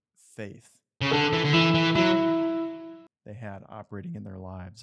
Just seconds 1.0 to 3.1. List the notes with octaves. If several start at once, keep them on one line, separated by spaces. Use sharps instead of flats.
C#3
D3 A4
E3
D3
E3 E4
E3
F#3 E4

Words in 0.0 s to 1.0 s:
faith